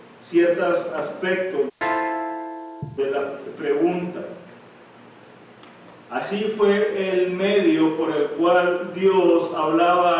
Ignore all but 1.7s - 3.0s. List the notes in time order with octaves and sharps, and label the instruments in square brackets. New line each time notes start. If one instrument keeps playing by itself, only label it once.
[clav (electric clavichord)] E4 F4 A4 C5 E5 F5